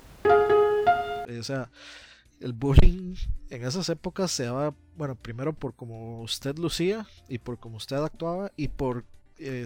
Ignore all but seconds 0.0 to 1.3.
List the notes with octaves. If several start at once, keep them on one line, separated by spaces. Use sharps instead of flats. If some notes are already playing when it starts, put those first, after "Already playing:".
G#4 F5
G#4
F5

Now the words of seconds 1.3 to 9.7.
O sea, el bullying en esas épocas se daba, bueno, primero por cómo usted lucía y por cómo usted actuaba y por eh,